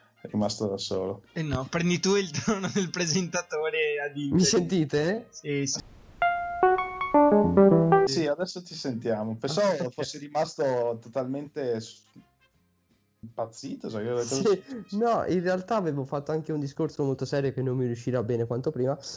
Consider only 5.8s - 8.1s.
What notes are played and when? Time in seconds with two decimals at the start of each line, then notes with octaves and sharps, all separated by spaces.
6.22 F5
6.63 F#4
6.78 C#6
7.01 C#6
7.14 D4
7.32 G#3
7.44 F2
7.57 G3
7.71 E3
7.92 G4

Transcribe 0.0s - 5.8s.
eh, rimasto da solo. E no, prendi tu il trono del presentatore Inter. Mi sentite? Sì, Sì.